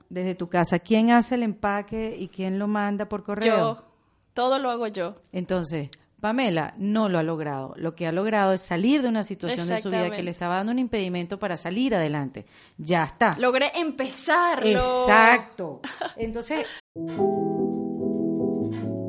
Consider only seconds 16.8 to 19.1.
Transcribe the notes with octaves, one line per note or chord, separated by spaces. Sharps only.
E3
G#3 B3 E4 G4
E3
G#3 B3 E4 G4
E3
G#3 B3 E4 G4
E3
G#3 B3 E4 G4
A2
F#3 A3 C#4